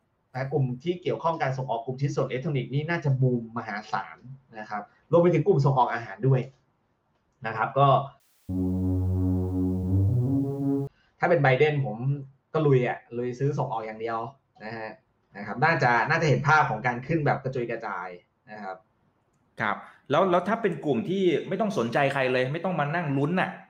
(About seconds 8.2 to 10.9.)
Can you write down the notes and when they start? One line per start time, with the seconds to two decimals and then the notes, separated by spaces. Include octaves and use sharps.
8.49 F#2
9.83 F#2
9.90 G2
10.08 B2
10.26 C#3
10.43 C#3
10.61 C#3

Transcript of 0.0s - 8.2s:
นะกลุ่มที่เกี่ยวข้องการส่งออกกลุ่มชิ้นส่วนอิเล็กทรอนิกส์นี่น่าจะบูมมหาศาลนะครับรวมไปถึงกลุ่มส่งออกอาหารด้วยนะครับ ก็